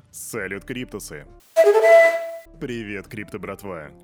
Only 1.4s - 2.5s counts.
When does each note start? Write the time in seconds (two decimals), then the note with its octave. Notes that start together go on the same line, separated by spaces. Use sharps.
1.57 E5
1.65 G#4
1.73 A4
1.82 E5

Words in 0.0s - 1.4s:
Салют, Криптусы!